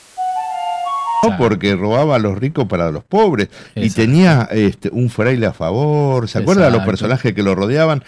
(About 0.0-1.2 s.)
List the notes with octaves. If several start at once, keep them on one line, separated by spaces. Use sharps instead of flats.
F#5
A5
F5
C#6
A#5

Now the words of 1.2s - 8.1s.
Exacto. Porque robaba a los ricos para los pobres. Y tenía este, un fraile a favor. ¿Se acuerdan de los personajes que lo rodeaban?